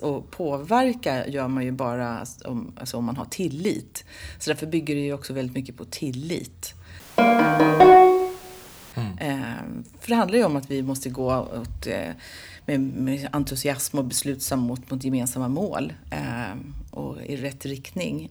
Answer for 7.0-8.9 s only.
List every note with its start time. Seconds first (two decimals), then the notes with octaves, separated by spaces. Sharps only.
7.18 A#3
7.39 D#3
7.60 D#3
7.80 F#4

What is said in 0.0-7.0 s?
Och påverka gör man ju bara om, alltså om man har tillit. Så därför bygger det ju också väldigt mycket på tillit.